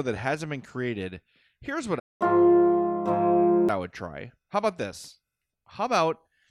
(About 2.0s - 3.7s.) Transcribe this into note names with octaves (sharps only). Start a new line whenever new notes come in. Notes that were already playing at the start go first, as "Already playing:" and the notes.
G#2 F3 G#3 F4
G#2 F3 G#3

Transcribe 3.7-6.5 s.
I would try. How about this? How about